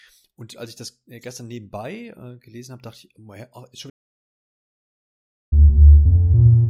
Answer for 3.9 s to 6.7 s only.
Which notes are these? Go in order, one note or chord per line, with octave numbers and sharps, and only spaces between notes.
D2
D2
F2
A#2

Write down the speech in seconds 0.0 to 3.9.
Und als ich das äh, gestern nebenbei äh, gelesen habe, dachte ich, oh, ist schon